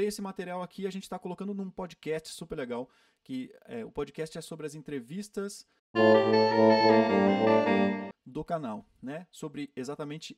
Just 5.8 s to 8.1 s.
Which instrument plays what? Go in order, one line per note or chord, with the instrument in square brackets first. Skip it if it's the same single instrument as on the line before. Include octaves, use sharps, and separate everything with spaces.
[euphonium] A2 [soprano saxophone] F4
[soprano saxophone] G4
[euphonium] A2
[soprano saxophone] A4
[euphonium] A2 [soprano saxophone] A#4
[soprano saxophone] A4
[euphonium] A2
[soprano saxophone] A#3
[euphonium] G2 [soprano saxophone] A#3
[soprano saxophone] C4
[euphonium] A2
[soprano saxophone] D4
[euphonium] G2 [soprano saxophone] A#3